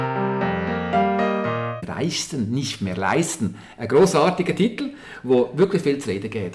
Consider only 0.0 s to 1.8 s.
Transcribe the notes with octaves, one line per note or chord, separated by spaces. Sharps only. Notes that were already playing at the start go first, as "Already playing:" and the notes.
Already playing: C3 A#4
G3
F2
A#3
G3 F5
A#3 D#5
A#2 D#5